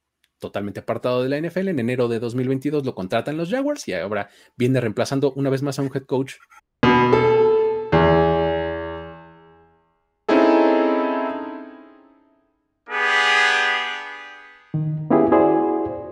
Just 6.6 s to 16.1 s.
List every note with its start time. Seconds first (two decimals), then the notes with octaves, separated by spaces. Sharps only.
6.83 B2
7.13 A4
7.92 E2
10.29 C4 C#4 D#4 E4 G#4 A4
12.89 B3 D4 G4 G#4
14.74 D#3
15.10 B3 C#4 E4 F4 G4 G#4
15.32 E4 F#4 G#4 C5 D5